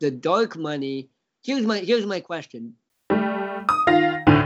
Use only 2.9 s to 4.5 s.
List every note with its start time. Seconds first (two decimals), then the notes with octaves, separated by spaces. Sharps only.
3.10 G3 A3
3.69 D#6
3.87 D#3 F4 F5 A#6
4.27 D2 A2 D3 D#7